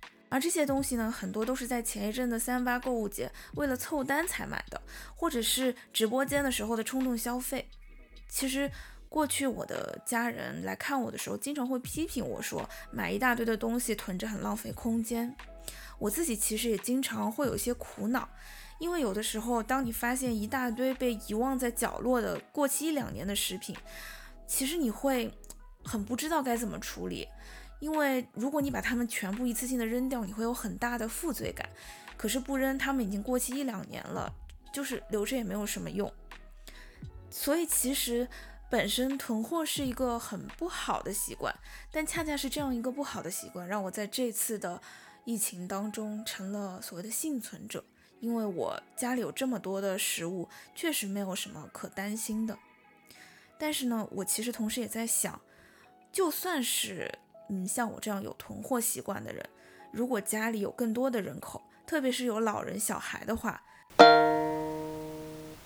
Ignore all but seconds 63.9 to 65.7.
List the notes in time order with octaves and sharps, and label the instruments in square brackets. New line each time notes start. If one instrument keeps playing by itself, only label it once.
[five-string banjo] D#3 F5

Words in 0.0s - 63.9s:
而这些东西呢，很多都是在前一阵的三八购物节为了凑单才买的，或者是直播间的时候的冲动消费。其实。过去我的家人来看我的时候，经常会批评我说买一大堆的东西囤着很浪费空间。我自己其实也经常会有一些苦恼，因为有的时候当你发现一大堆被遗忘在角落的过期一两年的食品，其实你会很不知道该怎么处理。因为如果你把它们全部一次性的扔掉，你会有很大的负罪感。可是不扔，它们已经过期一两年了，就是留着也没有什么用。所以其实。本身囤货是一个很不好的习惯，但恰恰是这样一个不好的习惯，让我在这次的疫情当中成了所谓的幸存者。因为我家里有这么多的食物，确实没有什么可担心的。但是呢，我其实同时也在想，就算是嗯像我这样有囤货习惯的人，如果家里有更多的人口，特别是有老人小孩的话。